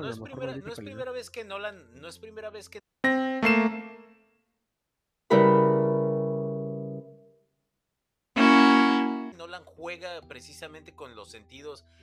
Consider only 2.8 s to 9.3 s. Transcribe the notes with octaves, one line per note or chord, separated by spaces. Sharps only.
C4 A#6
A3 A#3 C7 E7
C#3 G3 E4 A#4 B4 B5
A#3 C#4 E4 F#4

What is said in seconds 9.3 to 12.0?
Nolan juega precisamente con los sentidos